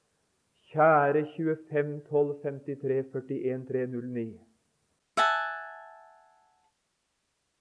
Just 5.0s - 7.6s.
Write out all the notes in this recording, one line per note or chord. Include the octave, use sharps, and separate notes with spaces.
E5 F#5 G#5 A5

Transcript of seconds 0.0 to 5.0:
Kjære 25 12 53 41 309.